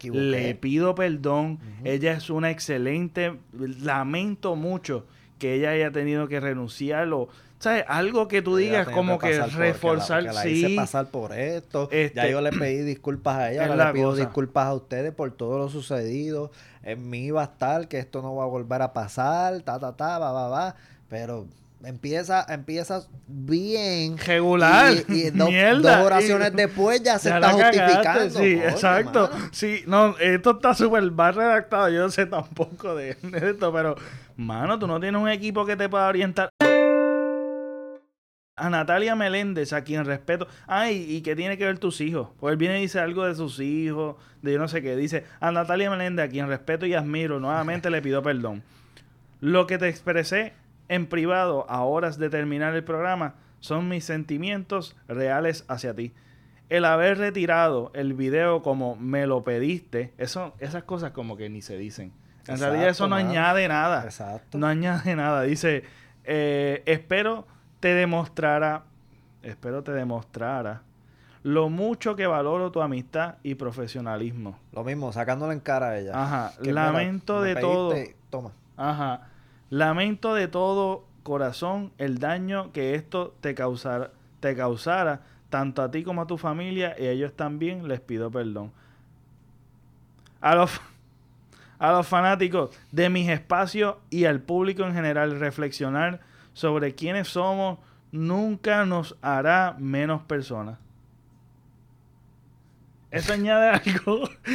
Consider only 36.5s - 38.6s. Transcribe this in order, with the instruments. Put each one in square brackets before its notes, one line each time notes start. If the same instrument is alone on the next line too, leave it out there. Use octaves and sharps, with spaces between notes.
[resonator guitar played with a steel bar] D4 C5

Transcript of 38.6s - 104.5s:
A Natalia Meléndez, a quien respeto. Ay, ¿y qué tiene que ver tus hijos? Pues él viene y dice algo de sus hijos, de yo no sé qué. Dice, a Natalia Meléndez, a quien respeto y admiro, nuevamente le pido perdón. Lo que te expresé en privado a horas de terminar el programa son mis sentimientos reales hacia ti. El haber retirado el video como me lo pediste, eso, esas cosas como que ni se dicen. En Exacto, realidad eso no añade nada. Exacto. No añade nada. Dice, eh, espero te demostrara, espero te demostrara lo mucho que valoro tu amistad y profesionalismo. Lo mismo, sacándole en cara a ella. Ajá, Que, lamento me de todo. Toma. Ajá. Lamento de todo corazón el daño que esto te causara, te causara tanto a ti como a tu familia y a ellos también les pido perdón. A los, a los fanáticos de mis espacios y al público en general reflexionar sobre quiénes somos nunca nos hará menos personas. Eso añade algo.